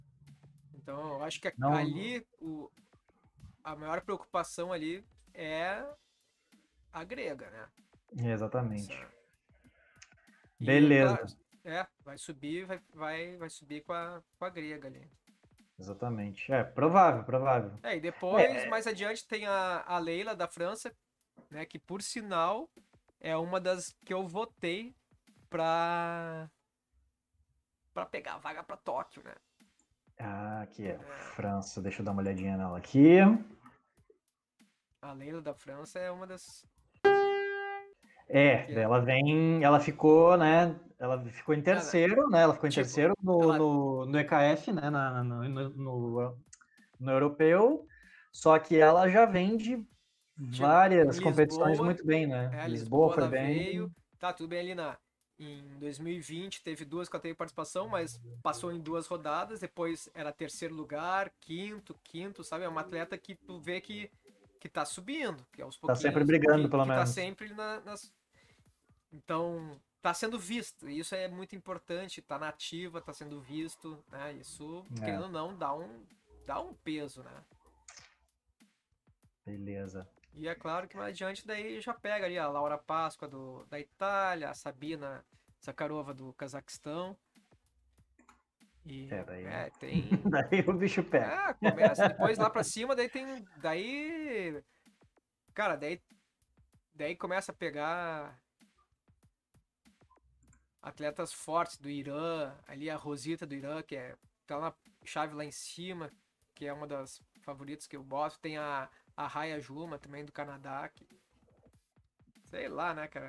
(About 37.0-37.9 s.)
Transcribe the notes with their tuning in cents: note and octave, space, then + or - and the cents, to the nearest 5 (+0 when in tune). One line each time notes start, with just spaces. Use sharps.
G4 +30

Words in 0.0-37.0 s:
Então, eu acho que Não- ali o, a maior preocupação ali é a grega, né? Exatamente. Essa- Beleza. claro, é, vai subir, vai, vai, vai subir com a, com a grega ali. Exatamente. É, provável, provável. É, e depois, É. mais adiante, tem a, a Leila da França, né? Que por sinal é uma das que eu votei pra, pra pegar a vaga pra Tóquio, né? Ah, aqui é França. Deixa eu dar uma olhadinha nela aqui. A Leila da França é uma das.